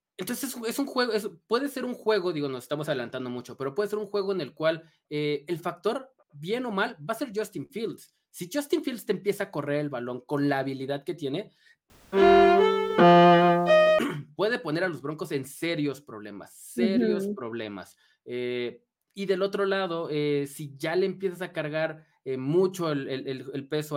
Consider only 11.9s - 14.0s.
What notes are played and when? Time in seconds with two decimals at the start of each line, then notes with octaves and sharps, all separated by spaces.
12.13 G3 F4
12.61 A4
12.98 F3
13.67 D#5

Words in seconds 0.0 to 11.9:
entonces es, un juego, puede ser un juego, digo, nos estamos adelantando mucho, pero puede ser un juego en el cual eh, el factor, bien o mal, va a ser Justin Fields. Si Justin Fields te empieza a correr el balón con la habilidad que tiene,